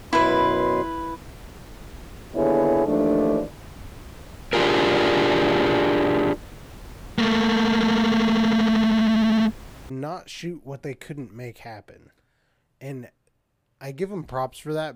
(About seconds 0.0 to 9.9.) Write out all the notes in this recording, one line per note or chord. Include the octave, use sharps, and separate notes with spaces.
F#2 B2 E4 B4 C6
D#2 D3 B3 E4 G#4 C#5
D#2 E3 F3 A3 D4
D4 F4 G4 G#4 A#4
A3 A#3